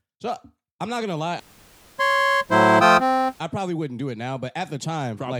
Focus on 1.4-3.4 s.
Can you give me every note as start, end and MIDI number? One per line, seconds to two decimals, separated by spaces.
2.00 2.40 73
2.00 2.40 84
2.51 2.79 45
2.51 2.79 54
2.51 2.79 64
2.51 2.79 72
2.81 2.97 53
2.81 2.97 57
2.81 2.97 65
2.81 2.97 79
2.81 2.97 87
2.81 2.97 88
3.00 3.28 60